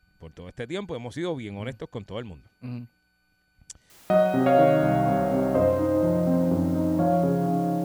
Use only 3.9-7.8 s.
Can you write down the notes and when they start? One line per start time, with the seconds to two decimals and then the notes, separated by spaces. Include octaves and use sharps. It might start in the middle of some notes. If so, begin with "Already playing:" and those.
4.10 F#3 D#5 F#5
4.34 C3
4.46 C#5 F5
4.58 D#3
4.82 C2
5.07 C2
5.31 C3
5.54 F#2 C5 D#5
5.79 D#4
6.03 F3
6.27 C4
6.51 F#2
6.75 D#4
6.99 F3 C#5 F5
7.23 C#3
7.47 C#3